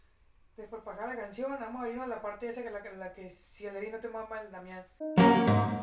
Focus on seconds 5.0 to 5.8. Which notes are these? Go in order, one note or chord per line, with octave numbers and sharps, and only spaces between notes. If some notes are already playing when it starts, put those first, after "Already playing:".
Already playing: D#4
F#3 A#3 C#4
G#2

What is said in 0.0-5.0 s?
desparpajada la canción, vamos a irnos a la parte esa que la, que- la que si el Eri no te mama el Damián.